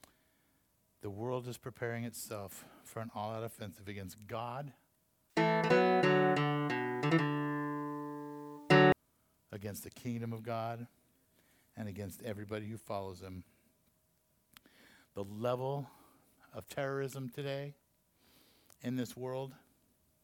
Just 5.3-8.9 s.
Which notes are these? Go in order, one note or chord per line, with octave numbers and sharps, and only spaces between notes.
E3 A3
A3
F#3 B3
D3 F#3
D3
B2
D3
E3
D3
D3 F#3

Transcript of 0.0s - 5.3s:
The world is preparing itself for an all out offensive against God,